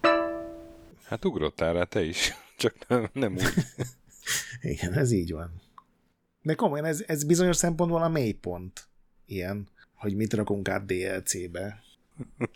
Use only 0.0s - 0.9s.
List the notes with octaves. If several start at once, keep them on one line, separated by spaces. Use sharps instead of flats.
E4 D5 E6